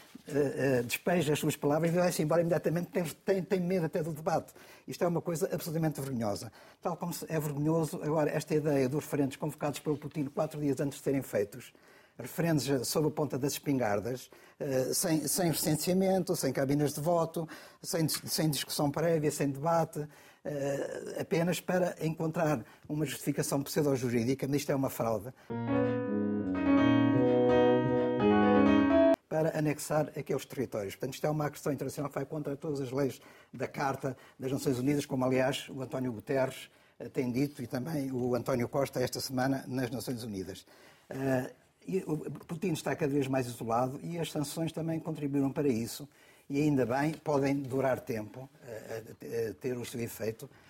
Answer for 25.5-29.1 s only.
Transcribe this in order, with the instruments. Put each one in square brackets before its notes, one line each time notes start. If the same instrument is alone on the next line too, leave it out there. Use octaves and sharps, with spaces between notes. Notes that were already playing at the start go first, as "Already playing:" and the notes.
Already playing: [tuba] A#2 [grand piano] A#3
[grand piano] C#4
B3
[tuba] G#2
F#2
[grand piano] D#4
C#4
[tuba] A#2 [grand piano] D#4
[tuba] B2
[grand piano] D#4
[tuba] B2
[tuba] G#2 [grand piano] G#4
[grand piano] F#4
B3
C#4
D#4
D#4
E4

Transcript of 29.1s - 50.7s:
para anexar aqueles territórios. Portanto, isto é uma questão internacional que vai contra todas as leis da Carta das Nações Unidas, como aliás o António Guterres uh, tem dito e também o António Costa esta semana nas Nações Unidas. Uh, e Putin está cada vez mais isolado e as sanções também contribuíram para isso. E ainda bem, podem durar tempo, ter o seu efeito,